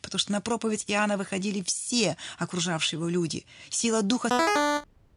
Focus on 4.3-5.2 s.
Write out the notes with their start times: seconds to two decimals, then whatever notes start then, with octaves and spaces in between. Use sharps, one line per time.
4.31 B3
4.39 E4
4.47 G#4
4.55 D4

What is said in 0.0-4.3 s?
потому что на проповедь Иоанна выходили все окружавшие его люди. Сила Духа